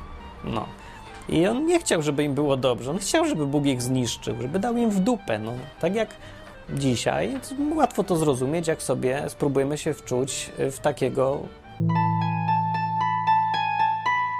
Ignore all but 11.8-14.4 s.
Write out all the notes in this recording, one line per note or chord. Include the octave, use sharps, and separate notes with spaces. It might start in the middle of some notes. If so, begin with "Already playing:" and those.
Already playing: A2 E3
B5
A5
G#5
A5
A5
B5
A5
G#5
A5
B5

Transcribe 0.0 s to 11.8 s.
No. I on nie chciał, żeby im było dobrze. On chciał, żeby Bóg ich zniszczył, żeby dał im w dupę. No. Tak jak dzisiaj, łatwo to zrozumieć, jak sobie spróbujemy się wczuć w takiego